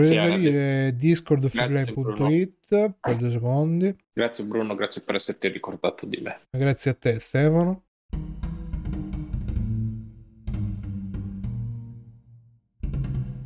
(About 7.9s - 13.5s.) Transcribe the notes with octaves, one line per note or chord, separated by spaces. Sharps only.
D#3
E3
D#3
D3
D#3
D#3
A#2
A2
G#2
A2
A2
G#2
G2
G2
A#2
D3
C#3
C3
B2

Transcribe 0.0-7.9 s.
volete Sì, salire discord Grazie, poi due secondi. Grazie Bruno, grazie per esserti ricordato di me. Grazie a te Stefano.